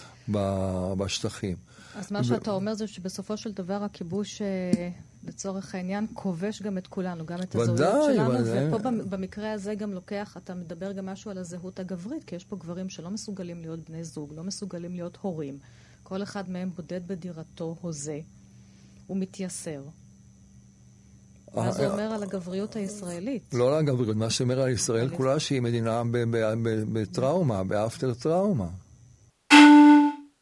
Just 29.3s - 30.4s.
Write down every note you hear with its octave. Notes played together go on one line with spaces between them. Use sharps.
D4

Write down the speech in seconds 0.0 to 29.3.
ב, בשטחים. אז מה ו- שאתה אומר זה שבסופו של דבר הכיבוש, אה, לצורך העניין, כובש גם את כולנו, גם את הזהויות שלנו, ודאי. ופה במ- במקרה הזה גם לוקח, אתה מדבר גם משהו על הזהות הגברית, כי יש פה גברים שלא מסוגלים להיות בני זוג, לא מסוגלים להיות הורים. כל אחד מהם בודד בדירתו, הוזה, ומתייסר. מה זה אה, אומר על הגבריות הישראלית? לא על הגבריות, מה שאומר על ישראל כולה שהיא מדינה בטראומה, באפטר טראומה.